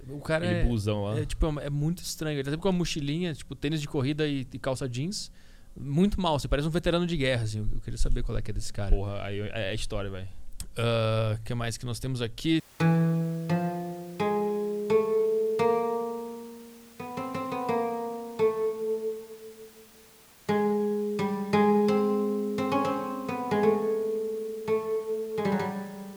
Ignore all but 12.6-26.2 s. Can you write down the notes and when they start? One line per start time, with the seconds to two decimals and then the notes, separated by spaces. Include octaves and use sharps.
12.80 E3
13.49 F3
14.20 G#3
14.90 A3
15.59 A#3
16.99 B3
17.17 C4
17.34 C4
17.52 B3
17.69 A#3
18.39 A3
20.49 G#3
21.19 G3
21.53 G#3
21.88 C4
22.58 C4
22.72 C#4
22.85 C4
23.28 B3
23.51 G#3
23.63 A3
24.68 A3
25.38 G#3
25.45 G3
25.52 F#3
25.59 G3